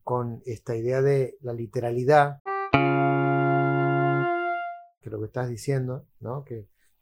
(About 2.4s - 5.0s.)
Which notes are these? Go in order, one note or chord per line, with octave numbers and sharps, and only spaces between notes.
G4
C#3 F4 F5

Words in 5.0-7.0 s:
que es lo que estás diciendo, ¿no? Que